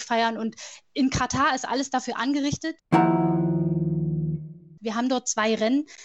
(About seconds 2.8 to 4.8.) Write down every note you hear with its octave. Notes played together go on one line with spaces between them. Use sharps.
D#2 F3 E4 F#5 A#5